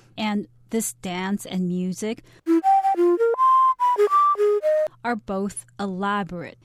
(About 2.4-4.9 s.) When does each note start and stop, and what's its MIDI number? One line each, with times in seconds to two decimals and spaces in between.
2.47 2.58 64
2.64 2.81 79
2.83 2.96 79
2.96 3.17 65
3.19 3.35 70
3.37 3.71 84
3.80 3.97 83
3.97 4.09 68
4.10 4.36 86
4.37 4.58 68
4.63 4.84 75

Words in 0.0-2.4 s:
And this dance and music